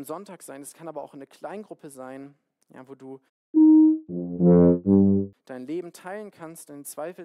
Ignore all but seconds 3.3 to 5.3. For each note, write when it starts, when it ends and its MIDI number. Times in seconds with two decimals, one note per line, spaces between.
3.55 3.91 63
4.09 4.34 41
4.39 4.69 41
4.85 5.18 43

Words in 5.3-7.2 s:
dein Leben teilen kannst, deine Zweifel